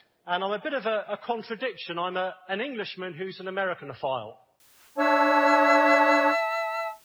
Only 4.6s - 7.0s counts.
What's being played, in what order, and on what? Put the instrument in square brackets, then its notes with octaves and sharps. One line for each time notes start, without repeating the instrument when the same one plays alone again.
[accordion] D4 C#5 [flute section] E5 A5 E6